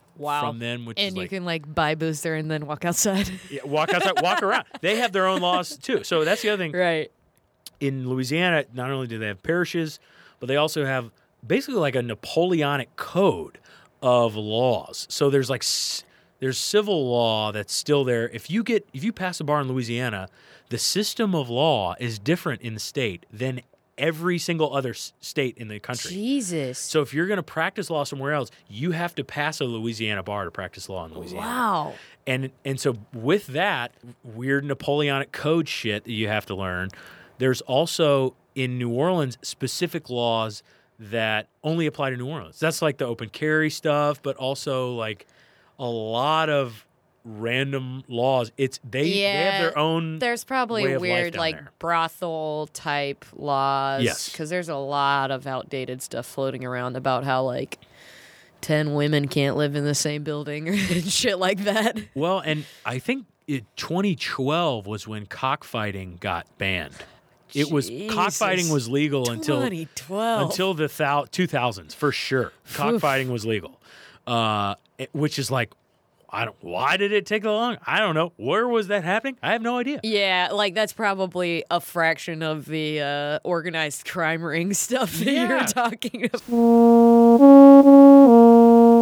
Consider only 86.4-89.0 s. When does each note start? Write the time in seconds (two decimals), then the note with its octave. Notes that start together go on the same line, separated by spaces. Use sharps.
86.51 A#3
87.39 C#4
87.84 C#4
88.28 A#3